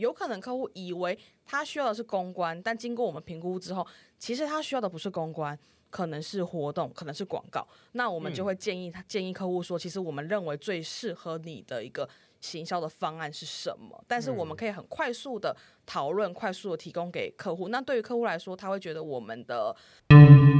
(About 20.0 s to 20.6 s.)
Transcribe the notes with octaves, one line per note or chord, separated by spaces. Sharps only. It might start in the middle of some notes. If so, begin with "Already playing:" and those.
D3
C#3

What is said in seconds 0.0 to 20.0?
有可能客户以为他需要的是公关，但经过我们评估之后，其实他需要的不是公关，可能是活动，可能是广告。那我们就会建议他，建议客户说，其实我们认为最适合你的一个行销的方案是什么？但是我们可以很快速的讨论，快速的提供给客户。那对于客户来说，他会觉得我们的